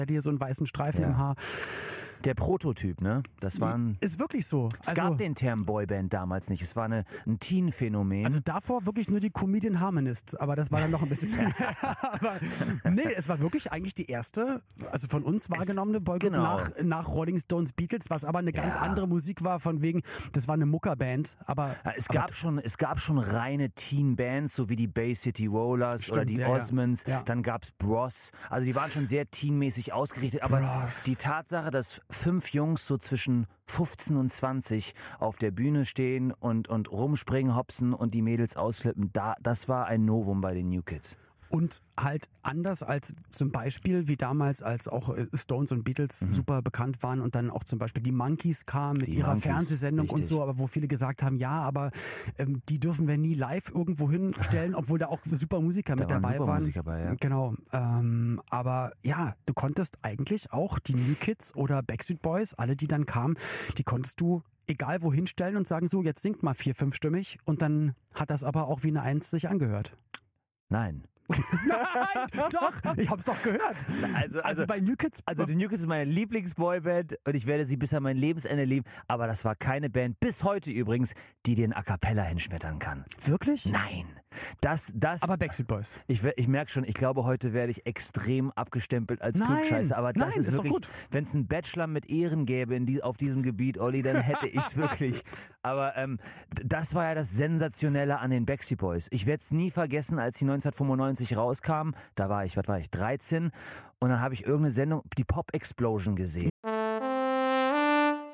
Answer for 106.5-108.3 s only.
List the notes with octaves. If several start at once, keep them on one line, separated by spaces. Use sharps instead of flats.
A3
C4
D4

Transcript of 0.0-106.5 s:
Der hat hier so einen weißen Streifen Ja. im Haar. Der Prototyp, ne? Das war ein, Ist wirklich so. es also, gab den Term Boyband damals nicht. Es war eine, ein Teen-Phänomen. also davor wirklich nur die Comedian Harmonists, aber das war dann noch ein bisschen. aber nee, es war wirklich eigentlich die erste, also von uns wahrgenommene Boygroup genau. nach, nach Rolling Stones Beatles, was aber eine ganz Ja. andere Musik war, von wegen, das war eine Muckerband, aber. Es aber gab schon, es gab schon reine Teen-Bands, so wie die Bay City Rollers Stimmt, oder die ja. Osmonds. Ja. Dann gab's Bros. Also die waren schon sehr teenmäßig ausgerichtet. Aber Bros. die Tatsache, dass fünf Jungs so zwischen 15 und 20 auf der Bühne stehen und, und rumspringen, hopsen und die Mädels ausflippen, da, das war ein Novum bei den New Kids. Und halt anders als zum Beispiel wie damals, als auch äh, Stones und Beatles super bekannt waren und dann auch zum Beispiel die Monkeys kamen mit Die ihrer Monkeys, Fernsehsendung und richtig. so, aber wo viele gesagt haben, ja, aber ähm, die dürfen wir nie live irgendwo hinstellen, obwohl da auch super Musiker mit Da waren dabei super waren. Musiker bei, ja. Genau. Ähm, aber ja, du konntest eigentlich auch die New Kids oder Backstreet Boys, alle die dann kamen, die konntest du egal wohin stellen und sagen, so, jetzt singt mal vier, fünfstimmig und dann hat das aber auch wie eine Eins sich angehört. Nein. Nein, doch, ich hab's doch gehört. Also, Also bei New Kids, Also die New Kids ist meine Lieblingsboyband und ich werde sie bis an mein Lebensende lieben. Aber das war keine Band, bis heute übrigens, die den A Cappella hinschmettern kann. wirklich? Nein. Das, das. Aber Backstreet Boys. ich, ich merke schon, ich glaube, heute werde ich extrem abgestempelt als Nein, Klugscheißer. Aber das nein, ist ist doch wirklich, gut. wenn es einen Bachelor mit Ehren gäbe in die, auf diesem Gebiet, Olli, dann hätte ich's wirklich. Aber ähm, das war ja das Sensationelle an den Backstreet Boys. Ich werde es nie vergessen, als die 1995 rauskamen. Da war ich, was war ich, 13. Und dann habe ich irgendeine Sendung, die Pop Explosion gesehen.